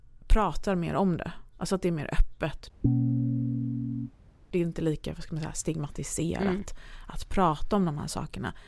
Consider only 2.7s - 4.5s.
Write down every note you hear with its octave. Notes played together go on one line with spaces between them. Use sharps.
B2 A#3 C#4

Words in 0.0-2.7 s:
pratar mer om det. Alltså att det är mer öppet.